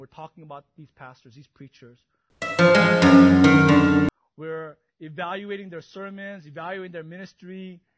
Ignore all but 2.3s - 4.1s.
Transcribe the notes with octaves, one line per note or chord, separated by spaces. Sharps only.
E5
F3
G#3
F#2
D#3
D3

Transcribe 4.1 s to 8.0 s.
We're evaluating their sermons, evaluating their ministry,